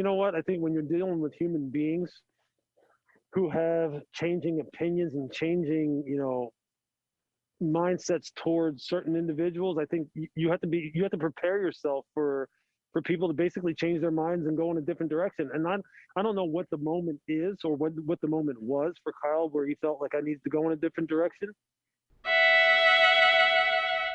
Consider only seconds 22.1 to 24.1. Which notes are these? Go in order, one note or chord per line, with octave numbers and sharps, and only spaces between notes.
E5 F#5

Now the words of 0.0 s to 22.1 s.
know what? I think when you're dealing with human beings who have changing opinions and changing, you know, mindsets towards certain individuals, I think you have to be you have to prepare yourself for for people to basically change their minds and go in a different direction. And I, I don't know what the moment is or what, what the moment was for Kyle where he felt like I needed to go in a different direction.